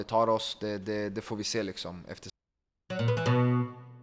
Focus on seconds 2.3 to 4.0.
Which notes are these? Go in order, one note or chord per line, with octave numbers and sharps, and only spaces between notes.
F#3
A#2
B3
E3
B2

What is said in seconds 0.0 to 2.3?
tar oss, det, det, det får vi se liksom efter